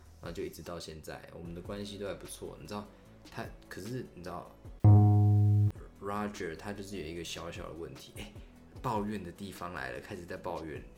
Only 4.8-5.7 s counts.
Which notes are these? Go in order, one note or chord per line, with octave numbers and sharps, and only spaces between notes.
G#2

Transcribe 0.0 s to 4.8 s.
然后就一直到现在，我们的关系都还不错。你知道他，可是你知道